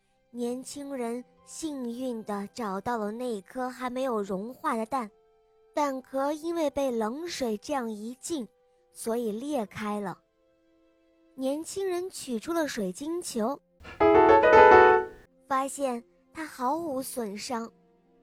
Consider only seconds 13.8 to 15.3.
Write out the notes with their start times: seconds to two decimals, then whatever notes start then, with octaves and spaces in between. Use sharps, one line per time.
14.00 E4 G#4
14.14 F#4 A4
14.29 A4 C#5
14.43 B4 D#5
14.53 A4
14.57 G#4 B4
14.71 F#4 A4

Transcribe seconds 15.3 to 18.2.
发现它毫无损伤。